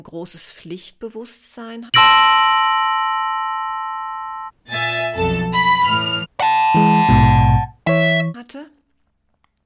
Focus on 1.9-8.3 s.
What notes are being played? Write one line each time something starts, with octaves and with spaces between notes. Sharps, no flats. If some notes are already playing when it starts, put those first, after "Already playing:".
A5 C6 E6 A#6 D7 F#7
A#2 E5 G#5 A6
B1 F2 A4 A5
B5 B6
A2 E3 F6
F#5 A5
E3 G#3
A#1 G#2 B2
E3 C#5 E5